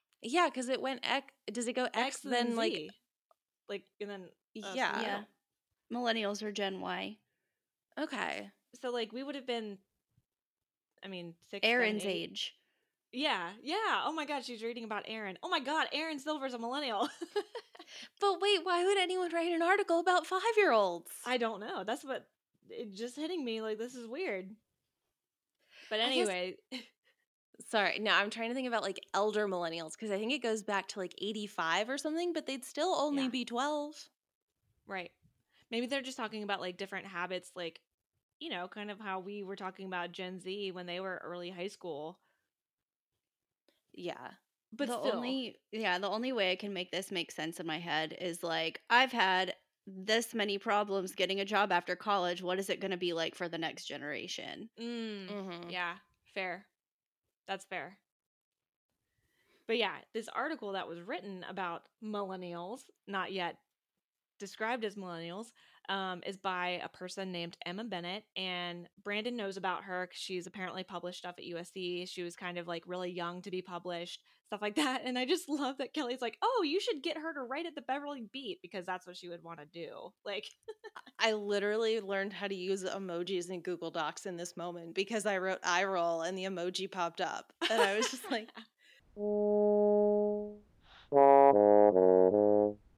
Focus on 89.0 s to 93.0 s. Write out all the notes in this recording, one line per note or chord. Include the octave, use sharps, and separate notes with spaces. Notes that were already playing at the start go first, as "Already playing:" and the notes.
G#3
C#3
G#2
F#2
G#2